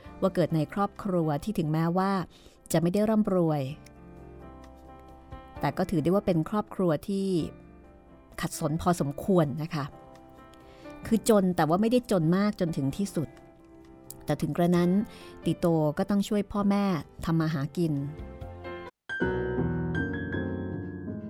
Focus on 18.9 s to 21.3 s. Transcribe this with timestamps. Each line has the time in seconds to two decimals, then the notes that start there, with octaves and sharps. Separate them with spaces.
19.09 G6
19.20 C2 B2 F#3 B3 F#6
19.57 E2 B2 F#3
19.95 F#2 D3 F#3 A#3 C#4 G6
20.13 G#6
20.32 F#2 D#3 F#3 A3 C4 G#6
20.70 F#2 D3 F3
21.07 A2 E3 G#3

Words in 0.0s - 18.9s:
ว่าเกิดในครอบครัวที่ถึงแม้ว่าจะไม่ได้ร่ำรวยแต่ก็ถือได้ว่าเป็นครอบครัวที่ขัดสนพอสมควรนะคะคือจนแต่ว่าไม่ได้จนมากจนถึงที่สุดแต่ถึงกระนั้นติโตก็ต้องช่วยพ่อแม่ทำมาหากิน